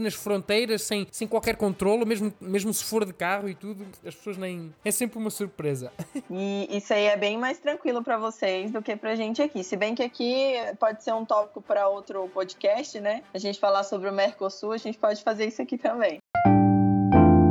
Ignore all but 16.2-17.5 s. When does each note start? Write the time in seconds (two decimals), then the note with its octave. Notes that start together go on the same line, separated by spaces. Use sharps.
16.35 F5
16.45 A2 G3 D4 G5
17.12 F2 E3 A3 D4 F4 G5